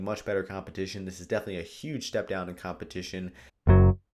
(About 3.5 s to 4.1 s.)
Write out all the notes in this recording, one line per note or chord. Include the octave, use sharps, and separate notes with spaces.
F#1 F#2 F#3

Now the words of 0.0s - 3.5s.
much better competition. This is definitely a huge step down in competition